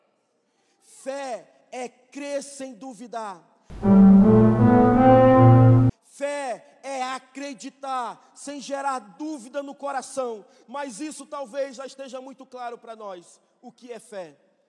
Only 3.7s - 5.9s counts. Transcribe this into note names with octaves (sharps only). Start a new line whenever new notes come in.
A2 G3
A#2 A3
A2 B3
A#2 C4
A#2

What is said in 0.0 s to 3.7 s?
Fé é crer sem duvidar.